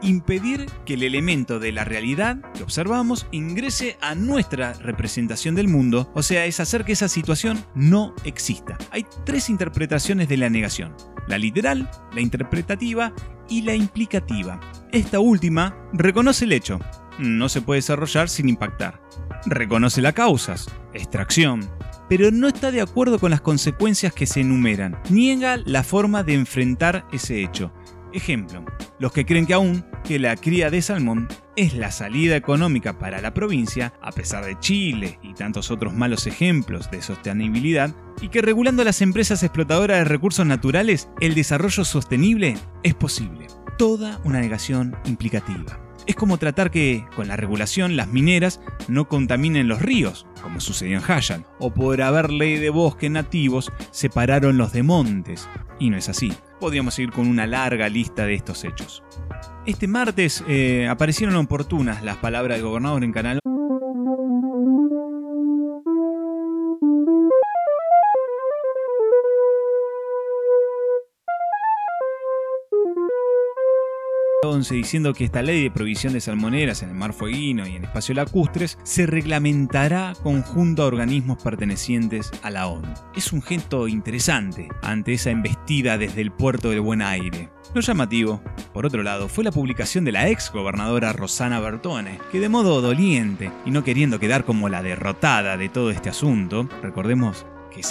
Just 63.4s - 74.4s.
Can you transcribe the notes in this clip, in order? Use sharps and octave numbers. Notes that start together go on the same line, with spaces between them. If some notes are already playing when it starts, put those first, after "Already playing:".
C4
D4
C4
C4
B3
C4
C4
B3
C4
B3
C4
D4
D4
E4
D4
E4
C5
G#5
F5
D5
E5
F5
G#5
C5
B4
C5
D5
C5
C5
B4
A4
B4
B4
F5
F5
G#5
A5
G#5
F5
C5
G#4
F4
F4
B4
C5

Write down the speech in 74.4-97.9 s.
11 diciendo que esta ley de provisión de salmoneras en el mar Fueguino y en espacio lacustres se reglamentará conjunto a organismos pertenecientes a la ONU. Es un gesto interesante ante esa embestida desde el puerto del Buen Aire. Lo llamativo, por otro lado, fue la publicación de la ex gobernadora Rosana Bertone, que de modo doliente y no queriendo quedar como la derrotada de todo este asunto, recordemos que es